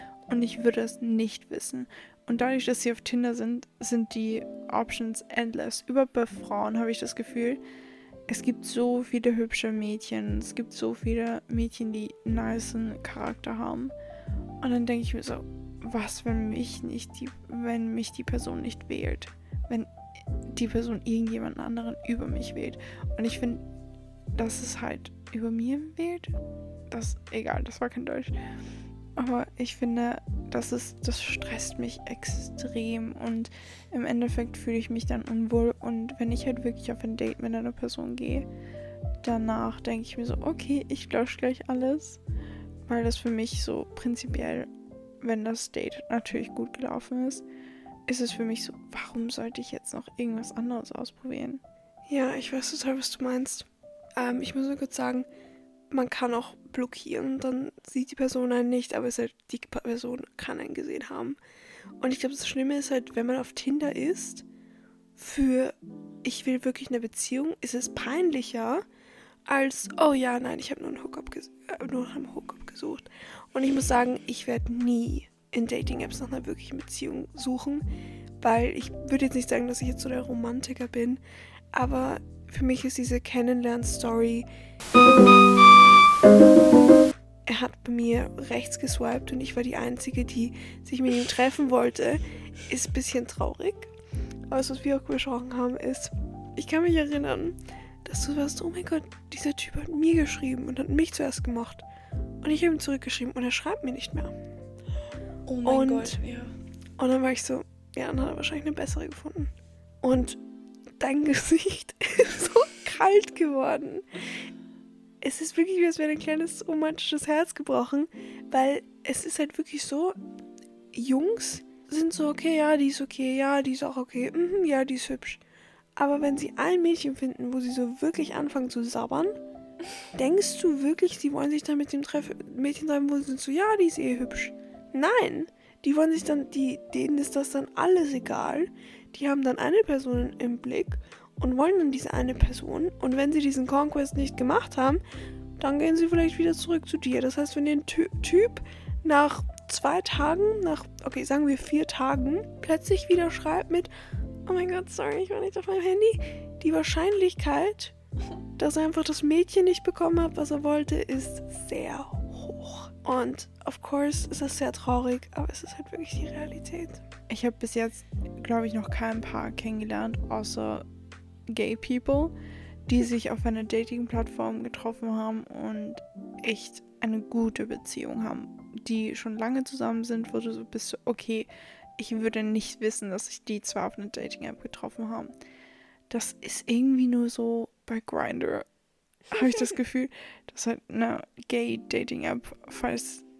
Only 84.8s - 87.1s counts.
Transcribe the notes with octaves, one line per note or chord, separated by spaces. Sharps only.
B3 D#6
C4
G3 B3
D#6
D6
G#3 C4
C4 D#4
C4 D#4
B3 D4
C4 D#4